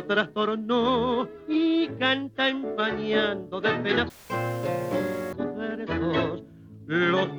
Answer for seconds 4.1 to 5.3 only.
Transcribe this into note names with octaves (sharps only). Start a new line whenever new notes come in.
A#2 C4 C5
C#3 F3
G2 F#3 C#4 G#4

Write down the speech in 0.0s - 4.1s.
trastornó y canta empañando de penas